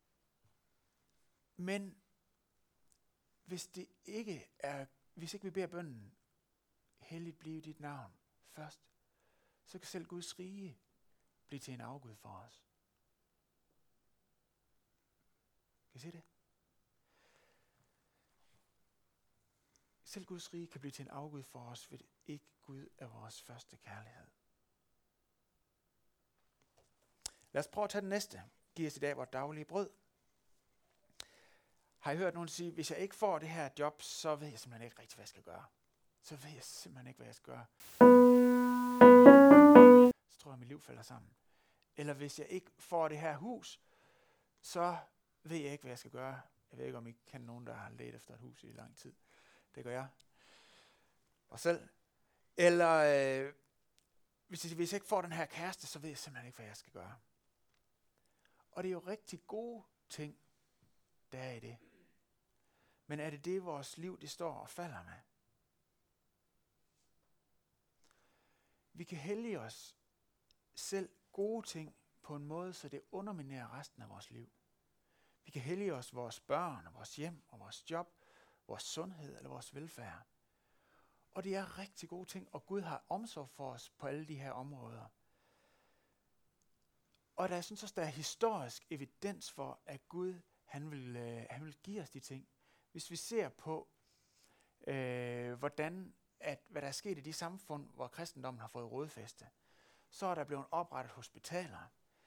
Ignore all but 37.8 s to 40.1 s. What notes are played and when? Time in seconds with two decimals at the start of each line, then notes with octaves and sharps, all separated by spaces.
38.01 B3
39.01 B3
39.26 C#4
39.51 D4
39.75 B3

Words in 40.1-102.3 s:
Så tror jeg, at mit liv falder sammen. Eller hvis jeg ikke får det her hus, så ved jeg ikke, hvad jeg skal gøre. Jeg ved ikke, om I kan nogen, der har let efter et hus i lang tid. Det gør jeg. Og selv. Eller øh, hvis, jeg, hvis jeg ikke får den her kæreste, så ved jeg simpelthen ikke, hvad jeg skal gøre. Og det er jo rigtig gode ting, der er i det. Men er det det, vores liv det står og falder med? Vi kan hellige os selv gode ting på en måde, så det underminerer resten af vores liv. Vi kan hellige os vores børn, og vores hjem, og vores job, vores sundhed eller vores velfærd. Og det er rigtig gode ting, og Gud har omsorg for os på alle de her områder. Og der er sådan der er historisk evidens for, at Gud han vil, øh, han vil give os de ting. Hvis vi ser på, øh, hvordan at, hvad der er sket i de samfund, hvor kristendommen har fået rådfæste, så er der blevet oprettet hospitaler.